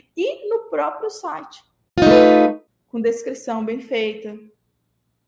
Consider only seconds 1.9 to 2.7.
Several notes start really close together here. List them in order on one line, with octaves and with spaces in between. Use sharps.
F4 D#4 A3 B4